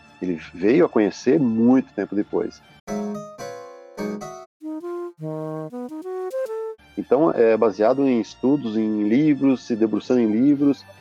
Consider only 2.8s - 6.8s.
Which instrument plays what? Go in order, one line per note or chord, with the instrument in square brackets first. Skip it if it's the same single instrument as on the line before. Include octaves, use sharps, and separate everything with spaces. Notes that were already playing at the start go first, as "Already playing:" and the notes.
[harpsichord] G#2 F#3 C#5 E5 F5
D#5
C4 F4 B4 C#5
C#2 F#2 D#4 G#4 C#6
F#4 D#5 E5
[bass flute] D#4
F4
D#3
B3
D#4
F#4
C5
A4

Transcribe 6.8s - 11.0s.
Então, é baseado em estudos, em livros, se debruçando em livros,